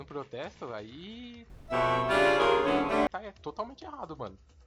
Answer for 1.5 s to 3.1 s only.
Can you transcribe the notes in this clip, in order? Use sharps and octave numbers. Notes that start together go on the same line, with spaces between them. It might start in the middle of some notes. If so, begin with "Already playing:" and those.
F2 B2 G4 C#5 E5
C#3 G3 C#4 D4 F4
D#2 C#3 F4 G#4 A#4 C#5
D2 D3 E3 F#3 C#4 C#5
D3 G3 A3